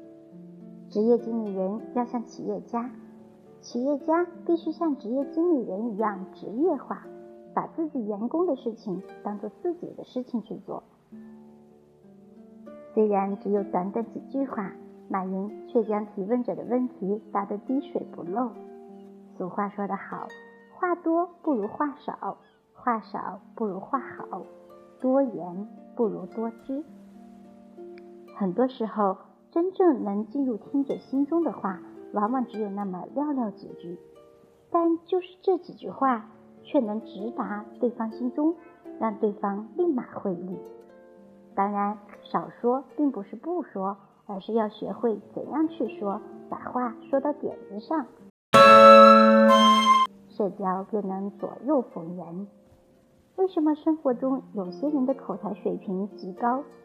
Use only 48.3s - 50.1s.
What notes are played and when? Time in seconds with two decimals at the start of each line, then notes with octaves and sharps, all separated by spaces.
48.54 A3 C#5 E6
49.49 C6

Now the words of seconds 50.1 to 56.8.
社交便能左右逢源。为什么生活中有些人的口才水平极高，